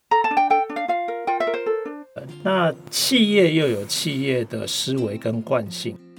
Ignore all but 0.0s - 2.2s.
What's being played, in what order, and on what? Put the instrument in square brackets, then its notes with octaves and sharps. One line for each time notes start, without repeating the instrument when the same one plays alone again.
[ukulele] A4 A#5
A5
D4
G5
A4 G5
D4
F5
F4 F5
A#4
F4 G5
E5
A#4
C5
A4
D4